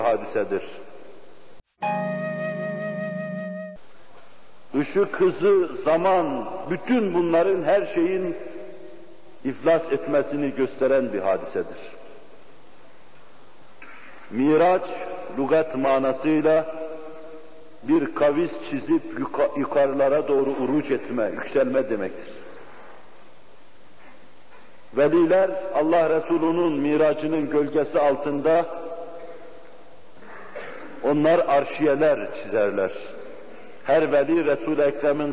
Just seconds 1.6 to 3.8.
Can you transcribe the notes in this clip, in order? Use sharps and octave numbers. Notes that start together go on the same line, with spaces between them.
D#2 F#3 G#3 D#5 G#5